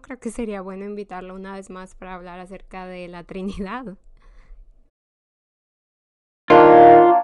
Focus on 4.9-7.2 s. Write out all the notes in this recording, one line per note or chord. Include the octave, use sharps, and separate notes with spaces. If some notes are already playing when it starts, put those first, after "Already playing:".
D#3 A#3 D4 F4 C#5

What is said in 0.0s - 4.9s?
creo que sería bueno invitarlo una vez más para hablar acerca de la Trinidad.